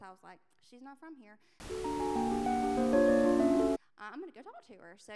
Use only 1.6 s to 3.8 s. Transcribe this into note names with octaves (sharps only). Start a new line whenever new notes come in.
F#4 A4
D4 A#5
F#4 A4 G#5
A#3 G5
D4 G4
A#3 F#5
D4 G4
A#3 C5
D4 F4 C#5
A#3 D5
D4 F4
C#4 E5
F#4 A4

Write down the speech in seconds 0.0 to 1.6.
I was like, she's not from here.